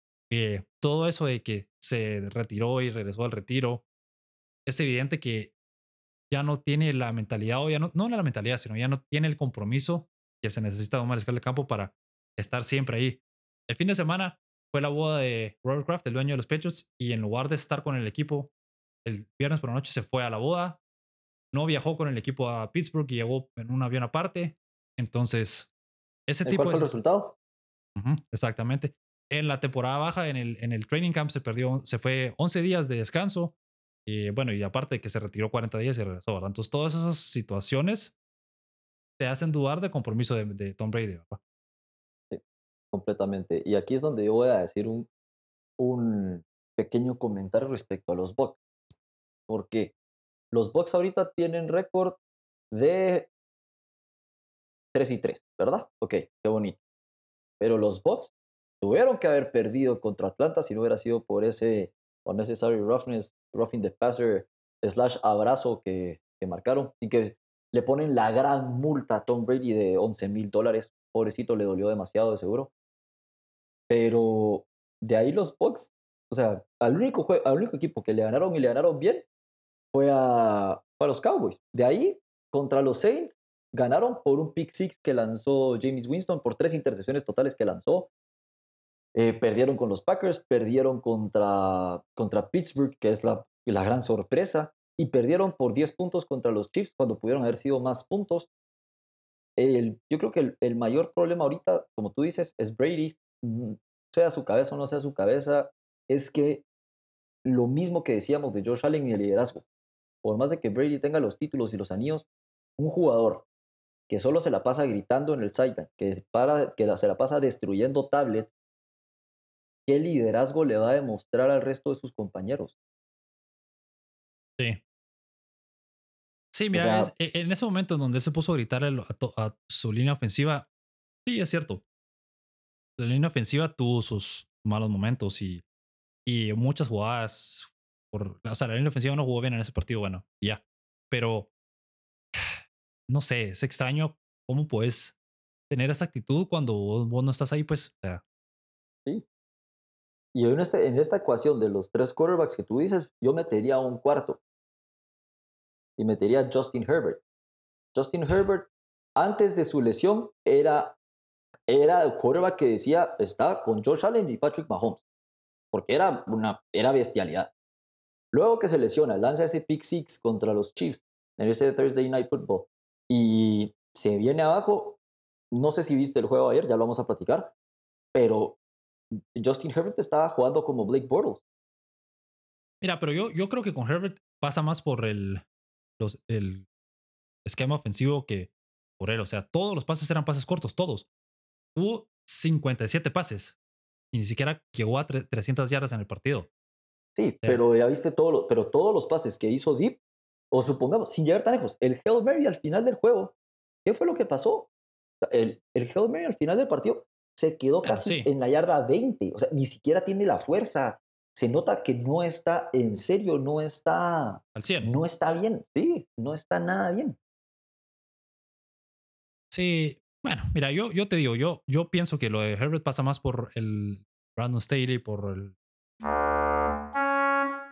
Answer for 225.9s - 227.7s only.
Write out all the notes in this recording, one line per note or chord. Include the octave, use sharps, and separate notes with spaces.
D2
C#4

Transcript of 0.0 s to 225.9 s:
eh, todo eso de que se retiró y regresó al retiro, es evidente que ya no tiene la mentalidad, o ya no, no la mentalidad, sino ya no tiene el compromiso que se necesita de un mariscal de campo para estar siempre ahí. El fin de semana fue la boda de Robert Kraft, el dueño de los Patriots, y en lugar de estar con el equipo el viernes por la noche se fue a la boda, no viajó con el equipo a Pittsburgh y llegó en un avión aparte. Entonces, ese tipo cuál fue el resultado? exactamente. En la temporada baja, en el, en el training camp, se perdió, se fue 11 días de descanso y bueno, y aparte de que se retiró 40 días y regresó, ¿verdad? Entonces, todas esas situaciones te hacen dudar del compromiso de, Tom Brady, ¿verdad? Sí, completamente. Y aquí es donde yo voy a decir un, un pequeño comentario respecto a los Bucks. Porque los Bucks ahorita tienen récord de 3 y 3, ¿verdad? Ok, qué bonito. Pero los Bucks tuvieron que haber perdido contra Atlanta si no hubiera sido por ese unnecessary roughness, roughing the passer, slash abrazo que, que marcaron y que le ponen la gran multa a Tom Brady de 11 mil dólares. Pobrecito, le dolió demasiado de seguro. Pero de ahí los Bucks, o sea, al único, al único equipo que le ganaron y le ganaron bien fue a, a los Cowboys. De ahí, contra los Saints, ganaron por un pick six que lanzó James Winston, por tres intercepciones totales que lanzó. Eh, perdieron con los Packers, perdieron contra, contra Pittsburgh, que es la, la gran sorpresa, y perdieron por 10 puntos contra los Chiefs cuando pudieron haber sido más puntos. El, yo creo que el, mayor problema ahorita, como tú dices, es Brady, mm, sea su cabeza o no sea su cabeza, es que lo mismo que decíamos de Josh Allen y el liderazgo, por más de que Brady tenga los títulos y los anillos, un jugador que solo se la pasa gritando en el sideline, que, para, que se la pasa destruyendo tablets, ¿qué liderazgo le va a demostrar al resto de sus compañeros? Sí. Sí, mira, e, en ese momento en donde se puso a gritar a, su línea ofensiva, sí, es cierto. La línea ofensiva tuvo sus malos momentos y, y muchas jugadas. Por, o sea, la línea ofensiva no jugó bien en ese partido, bueno, ya. Pero no sé, es extraño cómo puedes tener esa actitud cuando vos, no estás ahí, pues. Sí. Y en, este, en esta ecuación de los tres quarterbacks que tú dices, yo metería un cuarto. Y metería a Justin Herbert. Justin Herbert, antes de su lesión, era, era el quarterback que decía, está con Josh Allen y Patrick Mahomes. Porque era una era bestialidad. Luego que se lesiona, lanza ese pick six contra los Chiefs en ese Thursday Night Football y se viene abajo. No sé si viste el juego ayer, ya lo vamos a platicar, pero Justin Herbert estaba jugando como Blake Bortles. Mira, pero yo, yo creo que con Herbert pasa más por el, los, el esquema ofensivo que por él. O sea, todos los pases eran pases cortos, todos. Tuvo 57 pases y ni siquiera llegó a 300 yardas en el partido. Sí, pero ya viste todo, pero todos los pases que hizo Deep, o supongamos, sin llegar tan lejos, el Hail Mary al final del juego, ¿qué fue lo que pasó? El, el Hail Mary al final del partido se quedó casi en la yarda 20, o sea, ni siquiera tiene la fuerza. Se nota que no está en serio, no está al 100. No está bien, sí, no está nada bien. Sí, bueno, mira, yo, yo te digo, yo, yo pienso que lo de Herbert pasa más por el Brandon Staley, por el